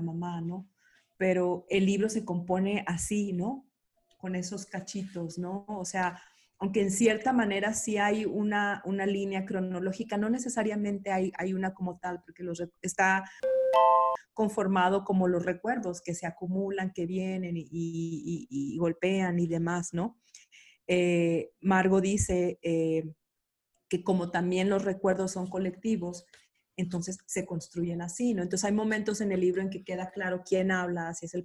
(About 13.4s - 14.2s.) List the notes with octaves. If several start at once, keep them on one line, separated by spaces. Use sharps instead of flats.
C5
E5 A5 C6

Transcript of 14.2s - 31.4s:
conformado como los recuerdos que se acumulan, que vienen y, golpean y demás, ¿no? Eh, Margo dice eh, que como también los recuerdos son colectivos, entonces se construyen así, ¿no? Entonces hay momentos en el libro en que queda claro quién habla, si es el